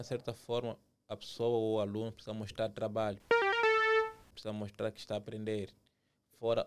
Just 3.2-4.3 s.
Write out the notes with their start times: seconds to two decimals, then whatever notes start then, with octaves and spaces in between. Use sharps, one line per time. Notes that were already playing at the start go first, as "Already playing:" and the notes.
3.31 A#4
3.42 G4
3.52 A#4
3.63 A4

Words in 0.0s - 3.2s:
certa forma, a pessoa ou o aluno precisa mostrar trabalho,